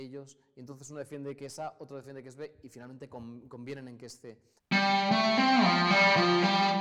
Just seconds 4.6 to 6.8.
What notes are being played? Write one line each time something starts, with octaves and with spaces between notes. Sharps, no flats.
G3
A3
C4
F3
G3
F3
G3